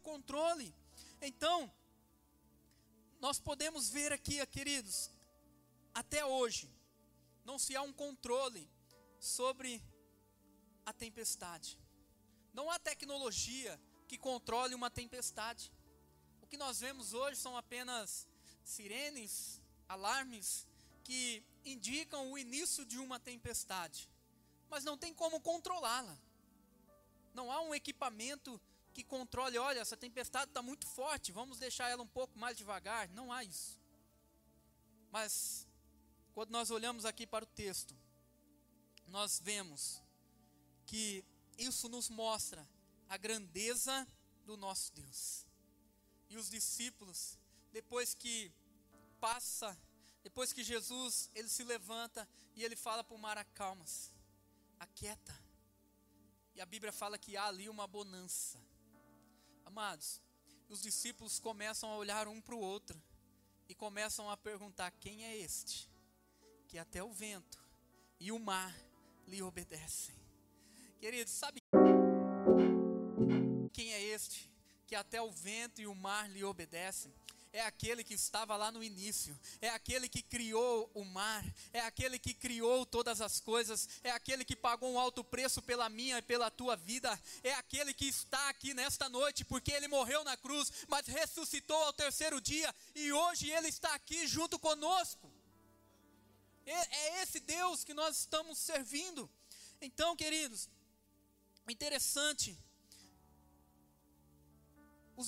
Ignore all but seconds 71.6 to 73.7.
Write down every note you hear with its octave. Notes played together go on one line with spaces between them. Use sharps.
G3 C4 D#4 F#4
F#3 A3 C4 F#4 C5
C3 F#3 A3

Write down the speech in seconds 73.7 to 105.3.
quem é este? Que até o vento e o mar lhe obedecem é aquele que estava lá no início, é aquele que criou o mar, é aquele que criou todas as coisas, é aquele que pagou um alto preço pela minha e pela tua vida, é aquele que está aqui nesta noite, porque ele morreu na cruz, mas ressuscitou ao terceiro dia e hoje ele está aqui junto conosco. É, esse Deus que nós estamos servindo. Então, queridos, interessante. Os